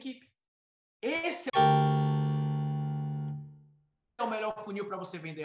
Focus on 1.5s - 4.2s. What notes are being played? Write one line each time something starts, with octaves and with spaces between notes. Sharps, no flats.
D2 G4 A#4 G5 A5 C#6